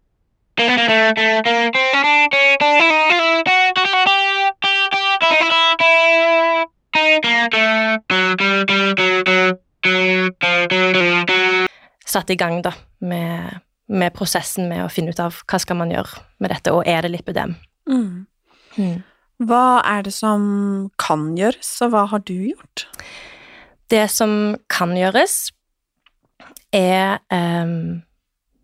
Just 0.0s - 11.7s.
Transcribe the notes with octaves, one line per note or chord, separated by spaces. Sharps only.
A#3
B3
A#3
A3
A3
A#3
C4
C#4
D4
C#4
D4
E4
D#4
F4
E4
F#4
F#4
G4
F#4
G4
G4
G4
E4
D#4
E4
E4
E4
D#4
A#3
A3
F#3
G3
G3
F#3
F#3
F#3
F3
F#3
F#3
F3
F#3